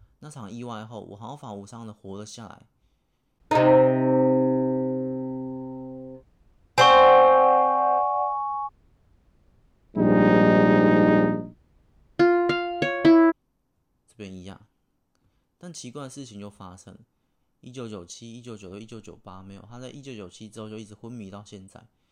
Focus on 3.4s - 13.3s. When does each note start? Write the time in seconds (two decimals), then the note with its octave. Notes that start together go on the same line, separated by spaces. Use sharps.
3.51 C3 D#4
6.78 C4 C5 D5 F#5 G#5 C#6
9.97 A#1 G#2 G3 D#4
12.19 F4
12.49 F5
12.82 C#5
13.05 E4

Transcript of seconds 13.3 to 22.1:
这边一样，但奇怪的事情就发生了。一九九七、一九九六、一九九八没有，他在一九九七之后就一直昏迷到现在。